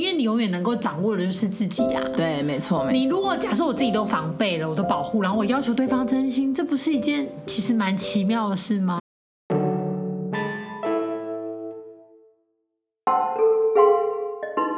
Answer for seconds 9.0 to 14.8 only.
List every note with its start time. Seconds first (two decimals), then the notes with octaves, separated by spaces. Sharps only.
9.50 D3 D#3 F#3 A4
10.33 G#3 A5 B5 A6
10.83 E4 A4 E5
13.07 C5 F#5 G5 A5 C6 E6
13.36 A4 A#4
13.75 G#4 B4 F5 G5 C6
14.43 D#5
14.57 D#4 E4 B4 C6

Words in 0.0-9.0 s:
因为你永远能够掌握的就是自己啊。对，没错，没错。你如果假设我自己都防备了，我都保护，然后我要求对方真心，这不是一件其实蛮奇妙的事吗？